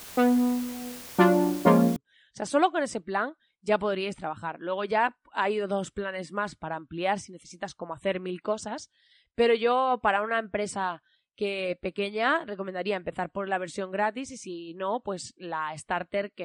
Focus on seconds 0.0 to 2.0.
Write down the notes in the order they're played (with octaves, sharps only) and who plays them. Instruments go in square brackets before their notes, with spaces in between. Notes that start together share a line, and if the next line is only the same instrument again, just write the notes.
[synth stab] B3
F#3 D4 F4
F3 G#3 A#3 C#4 F4